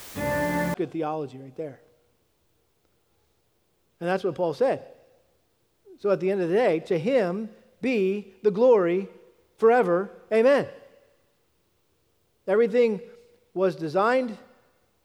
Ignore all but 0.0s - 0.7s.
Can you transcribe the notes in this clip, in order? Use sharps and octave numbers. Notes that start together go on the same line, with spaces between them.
D2 C#3 F3 D4